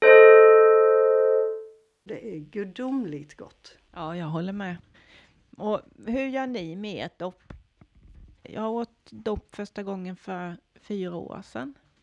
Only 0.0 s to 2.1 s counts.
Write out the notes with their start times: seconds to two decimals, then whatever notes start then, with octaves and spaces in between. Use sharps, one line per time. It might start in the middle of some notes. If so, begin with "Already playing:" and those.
0.02 A4 C5 D#5